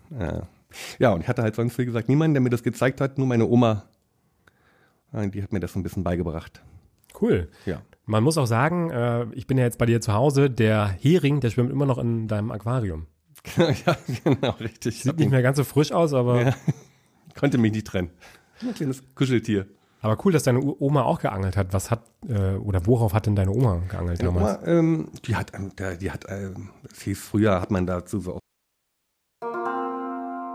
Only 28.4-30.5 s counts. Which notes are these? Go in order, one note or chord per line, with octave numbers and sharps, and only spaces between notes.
A#3
F4
C4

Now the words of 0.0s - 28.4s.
Ja. ja, und ich hatte halt sonst, wie gesagt, niemanden, der mir das gezeigt hat, nur meine Oma. Die hat mir das so ein bisschen beigebracht. Cool. Ja. Man muss auch sagen, äh, ich bin ja jetzt bei dir zu Hause, der Hering, der schwimmt immer noch in deinem Aquarium. ja, genau, richtig. Sieht nicht mehr ganz so frisch aus, aber. Ja. Konnte mich nicht trennen. Ein kleines Kuscheltier. Aber cool, dass deine Oma auch geangelt hat. Was hat, äh, oder worauf hat denn deine Oma geangelt deine damals? Oma, ähm, die hat, ähm, die hat, es hieß früher, hat man dazu so auch